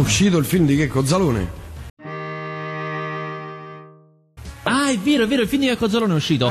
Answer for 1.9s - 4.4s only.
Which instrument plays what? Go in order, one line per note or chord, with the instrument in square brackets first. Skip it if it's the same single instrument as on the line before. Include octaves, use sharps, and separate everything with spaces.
[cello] D#3 G4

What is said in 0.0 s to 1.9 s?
È uscito il film di Checco Zalone.